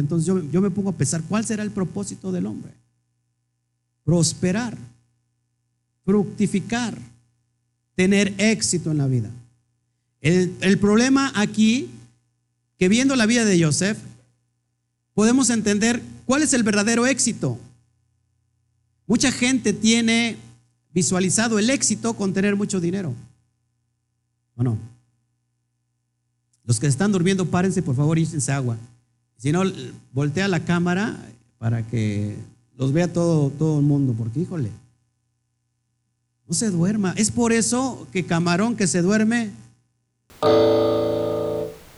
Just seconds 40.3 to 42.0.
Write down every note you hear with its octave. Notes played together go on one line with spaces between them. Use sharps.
A1 E2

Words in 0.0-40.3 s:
Entonces yo, yo me pongo a pensar, ¿cuál será el propósito del hombre? Prosperar, fructificar, tener éxito en la vida. El, problema aquí, que viendo la vida de Joseph, podemos entender cuál es el verdadero éxito. Mucha gente tiene visualizado el éxito con tener mucho dinero. ¿O no? Los que están durmiendo, párense, por favor, échense agua. Si no, voltea la cámara para que los vea todo, todo el mundo, porque híjole, no se duerma. Es por eso que camarón que se duerme